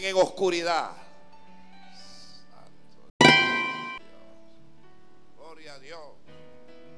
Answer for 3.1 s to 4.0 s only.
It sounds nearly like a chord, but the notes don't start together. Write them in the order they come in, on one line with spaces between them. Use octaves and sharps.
B5 G5 C6